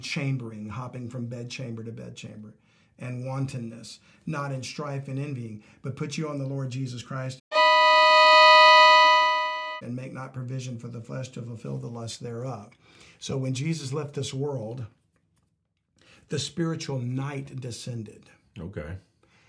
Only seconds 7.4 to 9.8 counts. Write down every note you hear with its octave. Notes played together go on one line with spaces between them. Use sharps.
D#5 B5